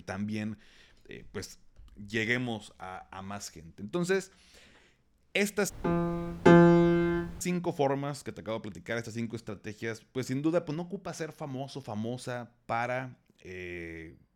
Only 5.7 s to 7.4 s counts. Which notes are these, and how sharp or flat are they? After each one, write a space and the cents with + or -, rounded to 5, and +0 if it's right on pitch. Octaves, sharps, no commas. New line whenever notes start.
F3 -40
F3 -35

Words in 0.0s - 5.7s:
también eh, pues lleguemos a, a, más gente. Entonces, estas